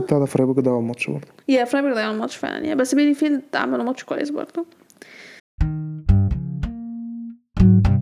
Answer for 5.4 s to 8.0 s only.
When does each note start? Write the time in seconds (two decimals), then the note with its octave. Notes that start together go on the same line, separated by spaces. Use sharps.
5.61 D#3
6.09 G2
6.31 C#3 F3
6.63 A#3
7.57 G#2 F#3
7.85 G2 C3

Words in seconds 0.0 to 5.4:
بتاع ده فرايبورغ ده اول ماتش برضه. yeah فرايبورغ ضيعوا الماتش فعلا. بس بيلي فيلد عملوا ماتش كويس برضه.